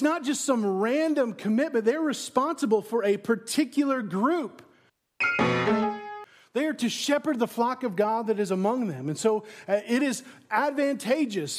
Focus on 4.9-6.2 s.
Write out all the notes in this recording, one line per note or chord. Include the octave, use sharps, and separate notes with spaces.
F6 C7 C#7 D#7
F2 B2
G#3 A3 A4
G#4